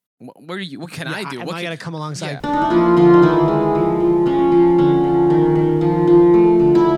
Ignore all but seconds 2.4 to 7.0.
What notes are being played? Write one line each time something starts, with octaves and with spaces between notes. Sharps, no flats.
D4
D#4
E4
F3 A#3 F4
D3 F3 F4
D#4
D#3 E3 E4
G#3
F3
F3
F3 C#4
F3
D3 C#4
F3
D#3
D#3
F3
F3
A3
D3
E4